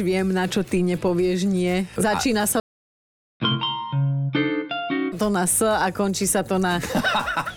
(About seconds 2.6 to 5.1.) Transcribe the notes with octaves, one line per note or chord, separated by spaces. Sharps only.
C#2 A2 C3 A#4 C6
A#5 C6
C#3
D4 D#4 A4 C5
F5
C#4 D#4 F#4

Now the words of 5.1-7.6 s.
to na S a končí sa to na...